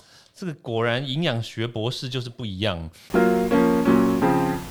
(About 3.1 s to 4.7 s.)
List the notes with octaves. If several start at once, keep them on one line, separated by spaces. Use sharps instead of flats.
F#3 A#3 F4
F3 A#3 C#4
A#2 F#3 C#4
C#3 F3 C4